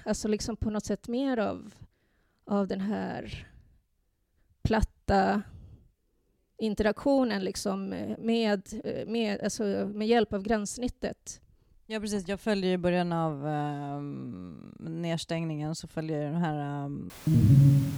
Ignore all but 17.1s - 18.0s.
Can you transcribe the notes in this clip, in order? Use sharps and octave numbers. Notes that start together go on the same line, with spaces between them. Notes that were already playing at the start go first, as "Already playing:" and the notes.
D#3
A#2
G2
C#3